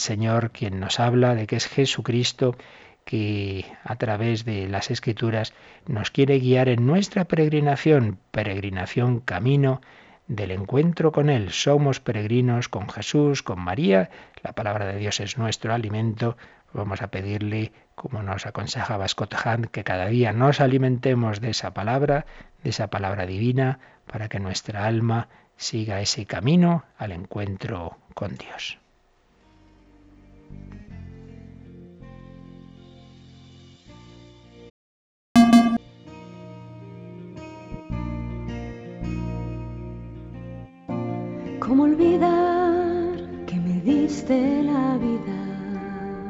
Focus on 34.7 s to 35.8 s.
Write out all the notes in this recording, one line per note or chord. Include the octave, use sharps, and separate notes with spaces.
A#3
A#3